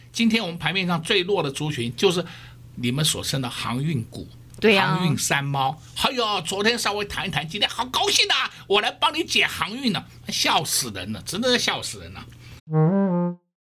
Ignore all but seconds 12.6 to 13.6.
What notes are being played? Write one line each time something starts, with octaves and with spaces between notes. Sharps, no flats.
D#3
G3
F3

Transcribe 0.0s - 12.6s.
今天我们盘面上最弱的族群就是你们所称的航运股，对呀、啊，航运三猫。还、哎、呦昨天稍微谈一谈，今天好高兴啊！我来帮你解航运呢，笑死人了，真的是笑死人了。